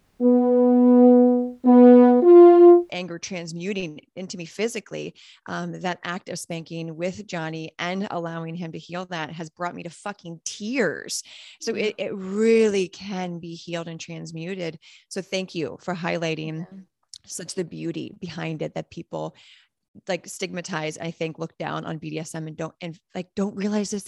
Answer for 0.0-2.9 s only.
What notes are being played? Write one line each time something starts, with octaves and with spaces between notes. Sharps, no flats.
B3
B3
F4